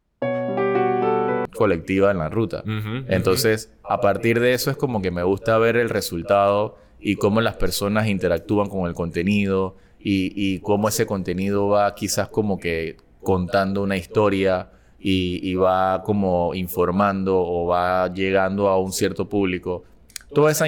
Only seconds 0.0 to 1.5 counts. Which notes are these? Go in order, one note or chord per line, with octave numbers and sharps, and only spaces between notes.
B2 C#5
G3
G4
B2 F#4
G3 A4
B2 B4